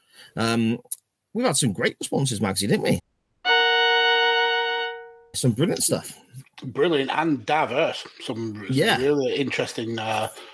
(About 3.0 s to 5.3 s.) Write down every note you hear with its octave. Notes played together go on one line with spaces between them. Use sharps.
A#4 F#5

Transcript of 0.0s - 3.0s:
Um, we've had some great responses, Magsy, didn't we?